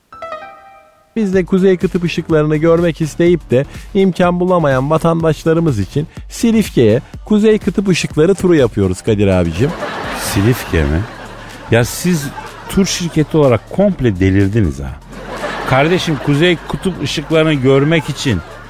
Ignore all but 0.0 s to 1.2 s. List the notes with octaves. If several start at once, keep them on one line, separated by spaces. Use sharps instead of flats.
E6
E5
D#5
G5